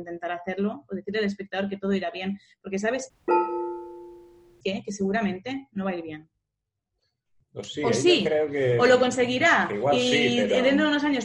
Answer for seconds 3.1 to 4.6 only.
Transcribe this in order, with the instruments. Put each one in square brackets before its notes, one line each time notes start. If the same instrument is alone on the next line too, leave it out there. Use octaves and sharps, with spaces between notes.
[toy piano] F4 A#4 B4 A5